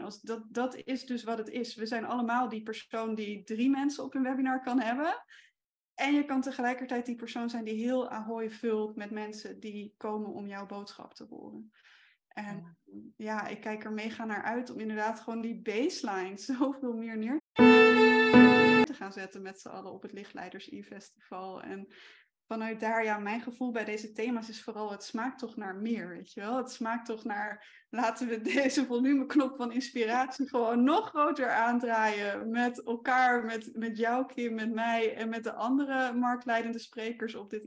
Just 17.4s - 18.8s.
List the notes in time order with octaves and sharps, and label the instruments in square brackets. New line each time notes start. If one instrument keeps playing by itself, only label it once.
[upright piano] B3 [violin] A4
[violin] A4
[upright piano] B3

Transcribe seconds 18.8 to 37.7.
te gaan zetten met z'n allen op het Lichtleiders E-festival. En vanuit daar, ja, mijn gevoel bij deze thema's is vooral, het smaakt toch naar meer, weet je wel? Het smaakt toch naar, laten we deze volumeknop van inspiratie gewoon nog groter aandraaien met elkaar, met, met jou Kim, met mij en met de andere marktleidende sprekers op dit